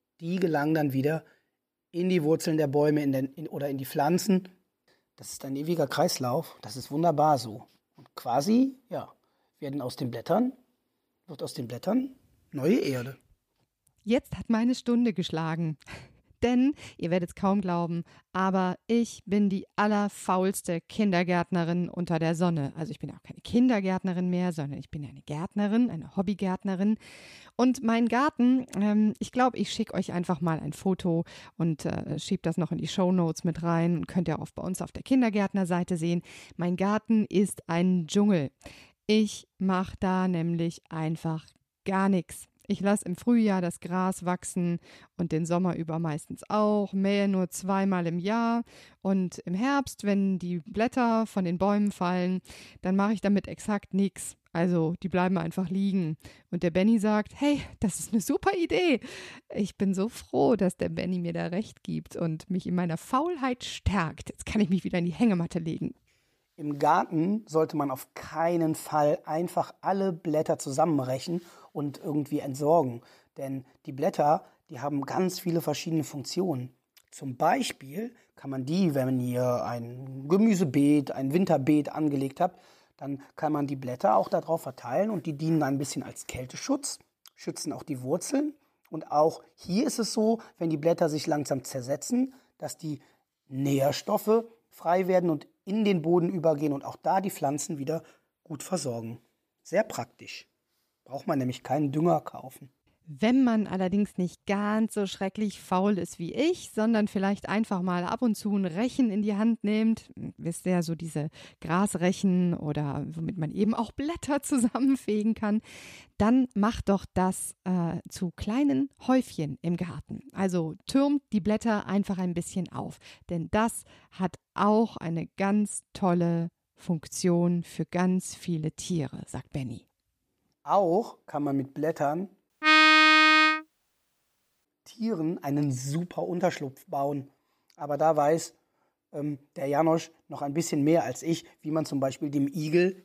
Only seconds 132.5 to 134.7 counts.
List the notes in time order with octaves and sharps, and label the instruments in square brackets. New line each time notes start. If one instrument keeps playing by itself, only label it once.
[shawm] D#4